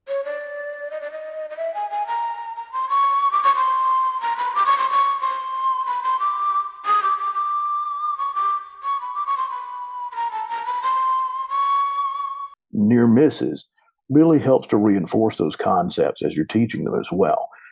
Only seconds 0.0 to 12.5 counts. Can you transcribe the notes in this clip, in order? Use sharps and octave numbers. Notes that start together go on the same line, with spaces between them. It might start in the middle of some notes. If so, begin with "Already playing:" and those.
C#5
D5
D#5
D5
D#5
D#5
E5
G#5
G#5
A#5
A#5
C6
C#6
D6
C#6
C6
A#5
B5
D6
C#6
C6
C#6
C6
B5
C6
D6
D#6
D6
D6
D6
C#6
D6
C#6
B5
D6
C#6
C6
B5
B5
A#5
A5
A#5
B5
C6
C#6